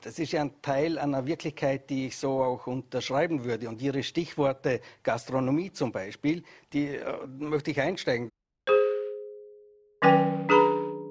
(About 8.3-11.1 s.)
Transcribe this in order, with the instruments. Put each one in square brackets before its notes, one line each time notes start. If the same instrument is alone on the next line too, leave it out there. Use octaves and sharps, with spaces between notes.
[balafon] G#4 C5
D#3 F#3 C#4 B4 G5 G#5
D4 G#4 B4 A#5 B5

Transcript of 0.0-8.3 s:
Das ist ja ein Teil einer Wirklichkeit, die ich so auch unterschreiben würde. Und Ihre Stichworte Gastronomie zum Beispiel, die äh, möchte ich einsteigen.